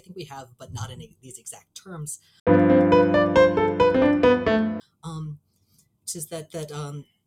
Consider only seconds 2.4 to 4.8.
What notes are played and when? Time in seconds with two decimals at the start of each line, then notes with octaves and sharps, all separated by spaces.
2.47 G2 F3 B3
2.70 C4
2.92 B4
3.14 D5
3.36 C5
3.57 A4
3.80 B4
3.94 C4
4.02 D4
4.23 B3
4.46 A3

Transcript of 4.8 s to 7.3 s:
Um, is that that um,